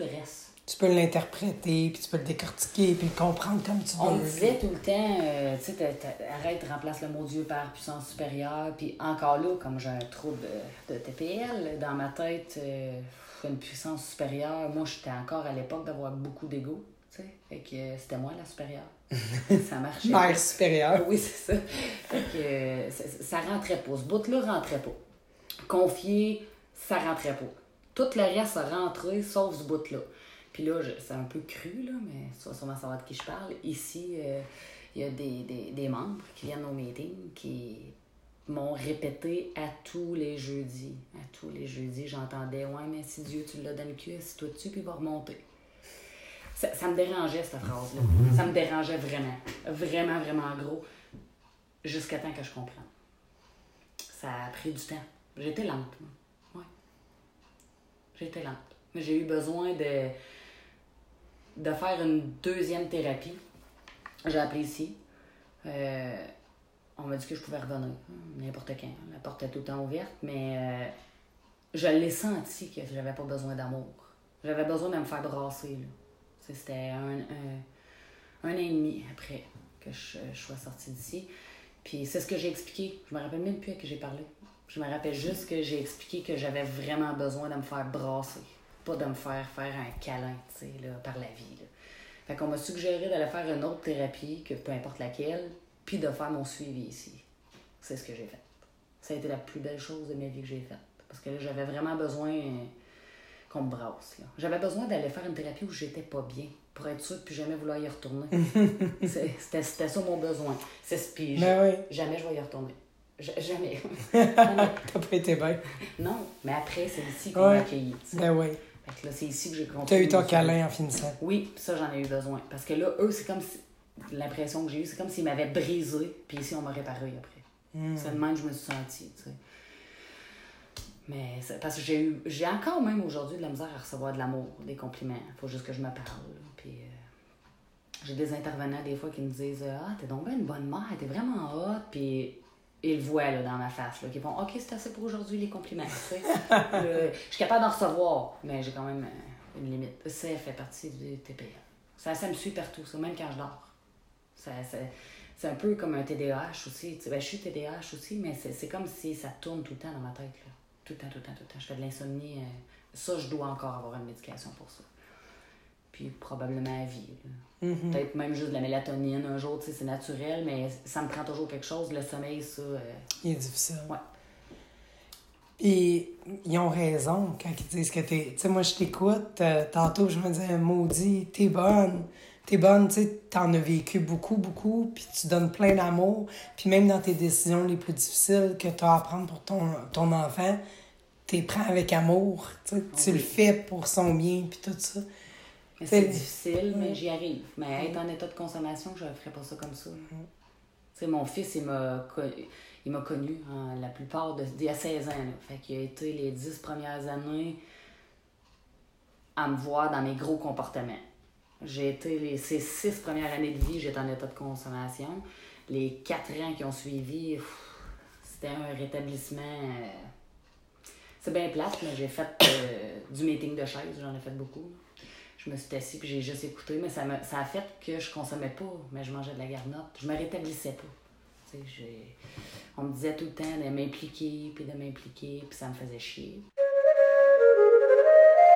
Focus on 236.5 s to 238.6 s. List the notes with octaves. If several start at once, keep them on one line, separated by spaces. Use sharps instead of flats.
C#5
C#5
D#5
C#5
A#4
G#4
A#4
C#5
C5
C#5
D#5
F5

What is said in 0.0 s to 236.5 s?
le reste tu peux l'interpréter, puis tu peux le décortiquer, puis le comprendre comme tu veux. On disait tout le temps, euh, tu sais, arrête, remplace le mot Dieu par puissance supérieure. Puis encore là, comme j'ai un trouble de, de, TPL, dans ma tête, euh, une puissance supérieure. Moi, j'étais encore à l'époque d'avoir beaucoup d'ego. Tu sais, fait que euh, c'était moi la supérieure. ça marchait. Mère supérieure. Oui, c'est ça. Fait que ça, rentrait pas. Ce bout-là rentrait pas. Confier, ça rentrait pas. Tout le reste a rentré, sauf ce bout-là. Puis là, c'est un peu cru, là, mais tu vas sûrement savoir de qui je parle. Ici, euh, il y a des, des, des, membres qui viennent au meeting qui m'ont répété à tous les jeudis. À tous les jeudis, j'entendais Ouais, mais si Dieu, tu l'as dans le cul, toi dessus, puis il va remonter. Ça, ça, me dérangeait, cette phrase-là. Ça me dérangeait vraiment. Vraiment, vraiment gros. Jusqu'à temps que je comprenne. Ça a pris du temps. J'étais lente. Ouais. J'étais lente. Mais j'ai eu besoin de de faire une deuxième thérapie. J'ai appelé ici. Euh, on m'a dit que je pouvais revenir, n'importe quand. La porte est tout le temps ouverte, mais euh, je l'ai senti que j'avais pas besoin d'amour. J'avais besoin de me faire brasser. C'était un, un, an et demi après que je, sois sortie d'ici. Puis c'est ce que j'ai expliqué. Je me rappelle même plus à qui j'ai parlé. Je me rappelle juste que j'ai expliqué que j'avais vraiment besoin de me faire brasser pas de me faire faire un câlin, tu sais, là, par la vie. Là. Fait qu'on m'a suggéré d'aller faire une autre thérapie, que peu importe laquelle, puis de faire mon suivi ici. C'est ce que j'ai fait. Ça a été la plus belle chose de ma vie que j'ai faite. Parce que là, j'avais vraiment besoin qu'on me brasse. J'avais besoin d'aller faire une thérapie où j'étais pas bien, pour être sûr de plus jamais vouloir y retourner. C'était ça mon besoin. C'est puis ben jamais je vais y retourner. Jamais. T'as pas été bien. Non, mais après, c'est ici qu'on m'a accueilli. Ben oui là, c'est ici que j'ai continué. Tu as eu ton câlin en finissant. Oui, ça, j'en ai eu besoin. Parce que là, eux, c'est comme si. L'impression que j'ai eue, c'est comme s'ils m'avaient brisé, puis ici, on m'a réparé après. Hmm. C'est de même que je me suis sentie, tu sais. Mais parce que j'ai eu. J'ai encore même aujourd'hui de la misère à recevoir de l'amour, des compliments. Faut juste que je me parle. Puis. Euh, j'ai des intervenants des fois qui me disent Ah, t'es donc bien une bonne mère, t'es vraiment hot. Puis ils le voient dans ma face, là, qui font OK, c'est assez pour aujourd'hui les compliments. je suis capable d'en recevoir, mais j'ai quand même euh, une limite. Ça fait partie du TPA. Ça, me suit partout, ça, même quand je dors. Ça, c'est un peu comme un TDAH aussi. Ben, je suis TDAH aussi, mais c'est comme si ça tourne tout le temps dans ma tête. Tout le temps, tout le temps, tout le temps. Je fais de l'insomnie. Euh, ça, je dois encore avoir une médication pour ça puis probablement à vie. Mm-hmm. Peut-être même juste de la mélatonine un jour, c'est naturel, mais ça me prend toujours quelque chose. Le sommeil, ça. Euh, Il est difficile. Ouais. Puis, ils ont raison quand ils disent que t'es. Tu sais, moi, je t'écoute, euh, tantôt, je me disais, maudit, t'es bonne. T'es bonne, tu sais, t'en as vécu beaucoup, beaucoup, puis tu donnes plein d'amour. Puis, même dans tes décisions les plus difficiles que tu as à prendre pour ton, ton enfant, t'es prends avec amour. Tu le fais pour son bien, puis tout ça. C'est difficile, mais j'y arrive. Mais être en état de consommation, je ne ferais pas ça comme ça. C'est mon fils, il m'a il m'a connu hein, la plupart de il y a 16 ans. Fait qu'il a été les 10 premières années à me voir dans mes gros comportements. J'ai été les ces six premières années de vie, j'étais en état de consommation. Les quatre ans qui ont suivi, c'était un rétablissement. Euh, c'est bien plate, mais j'ai fait euh, du meeting de chaise, j'en ai fait beaucoup je me suis assise puis j'ai juste écouté, mais ça, ça a fait que je consommais pas, mais je mangeais de la garnotte. Je me rétablissais pas. On me disait tout le temps de m'impliquer, puis de m'impliquer, puis ça me faisait chier.